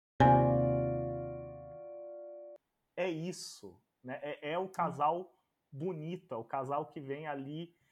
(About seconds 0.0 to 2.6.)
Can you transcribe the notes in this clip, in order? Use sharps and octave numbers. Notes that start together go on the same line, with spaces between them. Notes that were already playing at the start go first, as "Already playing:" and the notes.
D#2 C3 F4 F#4 D5 G#5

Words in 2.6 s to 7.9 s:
É isso. Né? É, é o casal bonita, o casal que vem ali,